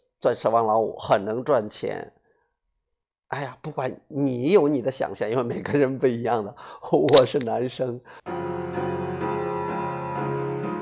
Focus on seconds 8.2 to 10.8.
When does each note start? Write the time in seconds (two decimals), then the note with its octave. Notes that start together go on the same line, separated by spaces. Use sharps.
8.26 F#2 C#3 F3 C4 F#4
8.73 F#2 C#3 F3 C4 F#4
9.21 F2 C#3 G#3 C4
9.68 F2 C#3 G#3 C4
10.15 C#2 C#3 F3 G#3 D#4
10.63 C#3 F3 G#3 D#4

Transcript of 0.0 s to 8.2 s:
钻石王老五，很能赚钱。哎呀，不管你有你的想象，因为每个人不一样的。我是男生，